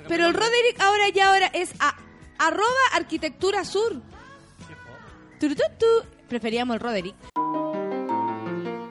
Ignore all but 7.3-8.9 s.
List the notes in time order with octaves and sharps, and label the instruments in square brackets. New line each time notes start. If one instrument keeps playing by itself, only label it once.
[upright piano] D#3 [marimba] B5
[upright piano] D#4
G3
C4
[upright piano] A2 [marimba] A#5
[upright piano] A2
F3
A#3